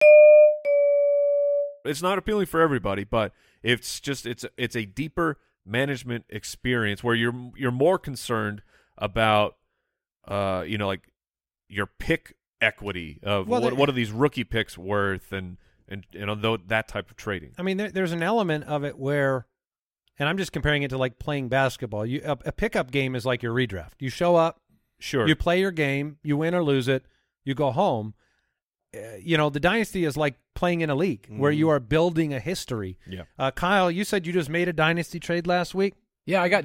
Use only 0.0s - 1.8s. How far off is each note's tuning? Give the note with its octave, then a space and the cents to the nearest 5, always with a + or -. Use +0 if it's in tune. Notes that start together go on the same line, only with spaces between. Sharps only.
D5 +45
D5 -40